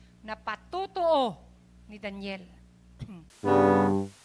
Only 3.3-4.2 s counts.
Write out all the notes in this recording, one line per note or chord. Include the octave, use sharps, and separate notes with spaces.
G2 C#3 G3 B3